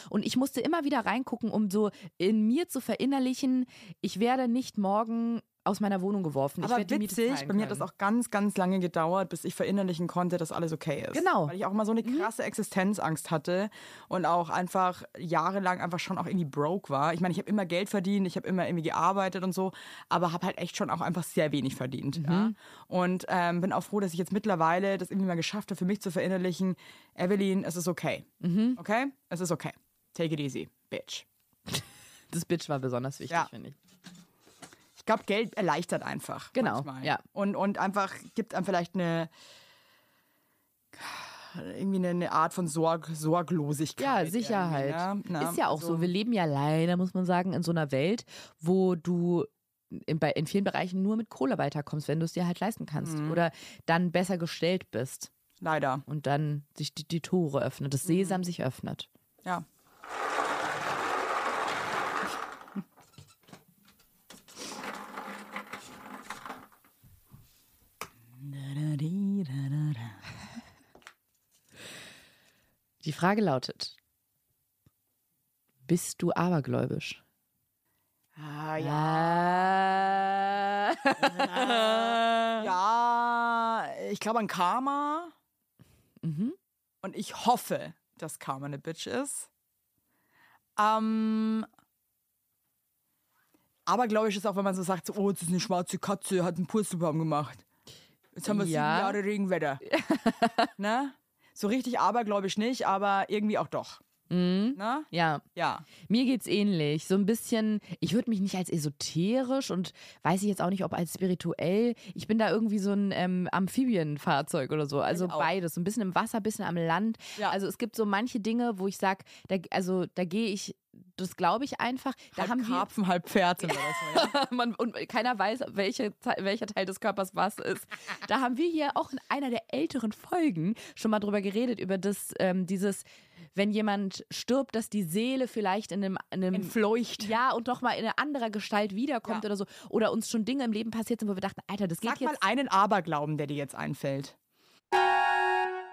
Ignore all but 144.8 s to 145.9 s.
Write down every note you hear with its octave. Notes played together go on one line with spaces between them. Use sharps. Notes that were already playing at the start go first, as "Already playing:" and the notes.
F#4 F5 G5 G#5 A#5 B5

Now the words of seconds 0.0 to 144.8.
Und ich musste immer wieder reingucken, um so in mir zu verinnerlichen, ich werde nicht morgen aus meiner Wohnung geworfen. ich Aber Miete witzig, bei mir hat das auch ganz, ganz lange gedauert, bis ich verinnerlichen konnte, dass alles okay ist. Genau. Weil ich auch mal so eine krasse Existenzangst hatte und auch einfach jahrelang einfach schon auch irgendwie broke war. Ich meine, ich habe immer Geld verdient, ich habe immer irgendwie gearbeitet und so, aber habe halt echt schon auch einfach sehr wenig verdient. Ja? Und ähm, bin auch froh, dass ich jetzt mittlerweile das irgendwie mal geschafft habe, für mich zu verinnerlichen, Evelyn, es ist okay. Okay? Es ist okay. Take it easy, bitch. Das Bitch war besonders wichtig, Ja. finde ich. Glaube, Geld erleichtert einfach. Genau, Manchmal. ja. Und, und einfach gibt einem vielleicht eine irgendwie eine, eine Art von Sorg, Sorglosigkeit. Ja, Sicherheit. ne? Na, ist ja auch so. Wir leben ja leider, muss man sagen, in so einer Welt, wo du in, in vielen Bereichen nur mit Kohle weiterkommst, wenn du es dir halt leisten kannst. Mhm. Oder dann besser gestellt bist. Leider. Und dann sich die, die Tore öffnet, das Sesam sich öffnet. Ja. Die Frage lautet: Bist du abergläubisch? Ah, ja. Ah. Ja, ich glaube an Karma. Und ich hoffe, dass Karma eine Bitch ist. Ähm, aber glaube ich, ist auch, wenn man so sagt, so, oh, jetzt ist eine schwarze Katze, hat einen Purzelbaum gemacht. Jetzt haben wir Ja. sieben Jahre Regenwetter. ne? So richtig abergläubisch nicht, aber irgendwie auch doch. Ne? Ja. Ja. Mir geht's ähnlich. So ein bisschen, ich würde mich nicht als esoterisch und weiß ich jetzt auch nicht, ob als spirituell. Ich bin da irgendwie so ein ähm, Amphibienfahrzeug oder so. Also Ich beides. So ein bisschen im Wasser, ein bisschen am Land. Ja. Also es gibt so manche Dinge, wo ich sag, da, also da gehe ich, das glaube ich einfach. Da halb haben wir, Karpfen, halb Pferd sind wir das. Ja. man, und keiner weiß, welche, welcher Teil des Körpers was ist. Da haben wir hier auch in einer der älteren Folgen schon mal drüber geredet, über das, ähm, dieses, wenn jemand stirbt, dass die Seele vielleicht in einem, in einem Entfleucht. ja, und doch mal in einer anderer Gestalt wiederkommt Ja. oder so. Oder uns schon Dinge im Leben passiert sind, wo wir dachten, Alter, das geht Sag mal jetzt. einen Aberglauben, der dir jetzt einfällt.